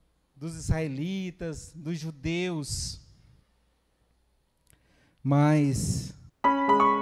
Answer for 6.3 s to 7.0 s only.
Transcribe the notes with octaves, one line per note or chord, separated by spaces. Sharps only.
C#4 B5
G#3 B5
C#6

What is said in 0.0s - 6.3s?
dos israelitas, dos judeus. Mas,